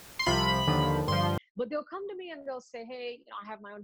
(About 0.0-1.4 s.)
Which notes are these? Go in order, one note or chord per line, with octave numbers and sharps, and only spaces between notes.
C6
C2 C3 F3 B5
D#2 D3 F3
G2 D3 F3 C6